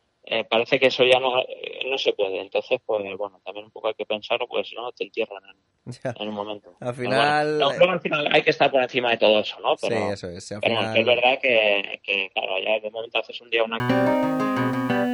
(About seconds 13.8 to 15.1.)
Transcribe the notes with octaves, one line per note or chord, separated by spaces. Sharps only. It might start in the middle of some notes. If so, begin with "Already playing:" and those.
Already playing: B2
G3 C4
D#4
D#3
G#3
B2
B2
G3 B3